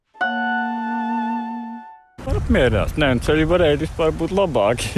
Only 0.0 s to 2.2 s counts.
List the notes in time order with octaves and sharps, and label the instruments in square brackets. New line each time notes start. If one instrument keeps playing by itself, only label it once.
[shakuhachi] A#3 [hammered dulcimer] F#5 [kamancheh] A5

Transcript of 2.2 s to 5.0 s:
Apmierināts. Nē, nu, ceļi varēja vispār būt labāki.